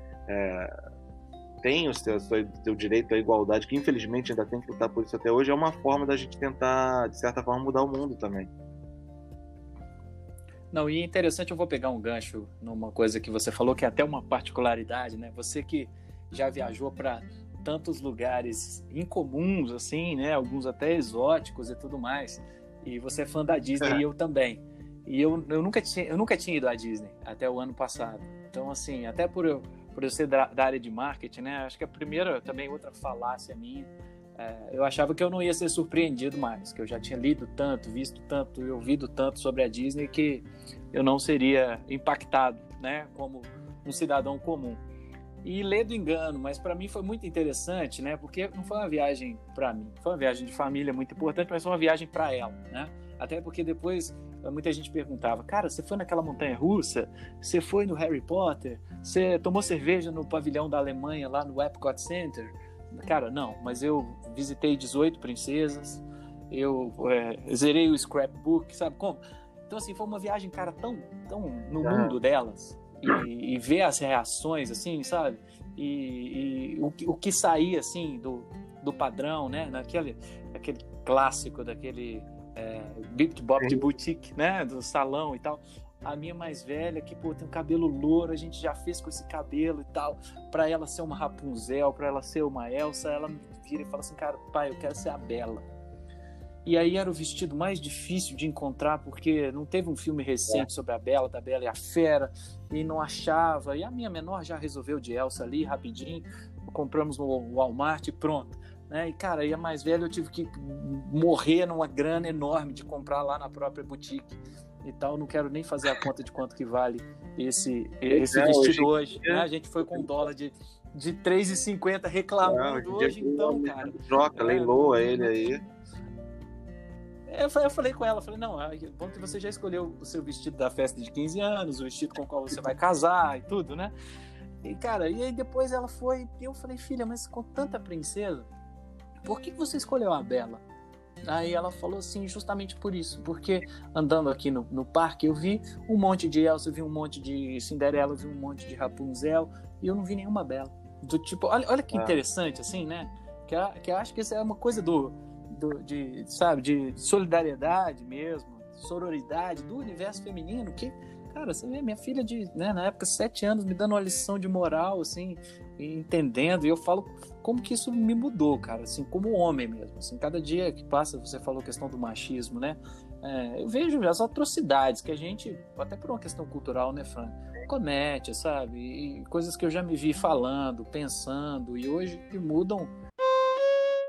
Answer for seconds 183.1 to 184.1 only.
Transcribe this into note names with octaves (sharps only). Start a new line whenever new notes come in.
C5
C#5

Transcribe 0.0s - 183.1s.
é, têm o seu, o seu direito à igualdade, que infelizmente ainda tem que lutar por isso até hoje, é uma forma da gente tentar, de certa forma, mudar o mundo também. Não, e é interessante, eu vou pegar um gancho numa coisa que você falou, que é até uma particularidade, né? Você que já viajou para tantos lugares incomuns, assim, né? Alguns até exóticos e tudo mais. E você é fã da Disney é. e eu também. E eu, eu, nunca tinha, eu nunca tinha ido à Disney até o ano passado. Então, assim, até por eu, por eu ser da, da área de marketing, né? Acho que a primeira, também outra falácia minha, é, eu achava que eu não ia ser surpreendido mais, que eu já tinha lido tanto, visto tanto e ouvido tanto sobre a Disney que eu não seria impactado, né? Como um cidadão comum e ler do engano, mas para mim foi muito interessante, né? Porque não foi uma viagem para mim, foi uma viagem de família muito importante, mas foi uma viagem para ela, né? Até porque depois muita gente perguntava: "Cara, você foi naquela montanha russa? Você foi no Harry Potter? Você tomou cerveja no pavilhão da Alemanha lá no Epcot Center?" Cara, não, mas eu visitei 18 princesas, eu é, zerei o scrapbook, sabe como? Então assim, foi uma viagem, cara, tão tão no mundo delas, e, e ver as reações, assim, sabe? E, e o, o que saía, assim, do, do padrão, né? Naquele aquele clássico daquele é, Bip Bop de boutique, né? Do salão e tal. A minha mais velha, que, pô, tem um cabelo louro, a gente já fez com esse cabelo e tal. Pra ela ser uma Rapunzel, pra ela ser uma Elsa, ela me vira e fala assim, cara, pai, eu quero ser a Bela. E aí era o vestido mais difícil de encontrar, porque não teve um filme recente é. sobre a Bela, da Bela e a Fera, e não achava. E a minha menor já resolveu de Elsa ali, rapidinho. Compramos no Walmart e pronto. Né? E, cara, e a mais velha eu tive que morrer numa grana enorme de comprar lá na própria boutique e tal. Não quero nem fazer a conta de quanto que vale esse, esse é, vestido hoje. hoje né? A gente foi com um dólar de, de 3,50 reclamando não, hoje, então, cara. Troca, é, leiloa ele aí. Eu falei com ela, falei, não, bom que você já escolheu o seu vestido da festa de 15 anos, o vestido com o qual você vai casar e tudo, né? E, cara, e aí depois ela foi, e eu falei, filha, mas com tanta princesa, por que você escolheu a Bela? Aí ela falou assim, justamente por isso, porque andando aqui no, no parque eu vi um monte de Elsa, eu vi um monte de Cinderela, eu vi um monte de Rapunzel, e eu não vi nenhuma Bela. Do tipo, olha, olha que ah. interessante, assim, né? Que, que eu acho que isso é uma coisa do, do, de, sabe, de solidariedade mesmo, sororidade do universo feminino, que, cara, você vê minha filha de, né, na época, sete anos, me dando uma lição de moral, assim, entendendo, e eu falo como que isso me mudou, cara, assim, como homem mesmo, assim, cada dia que passa, você falou questão do machismo, né, é, eu vejo as atrocidades que a gente, até por uma questão cultural, né, Fran, comete, sabe, e coisas que eu já me vi falando, pensando, e hoje que mudam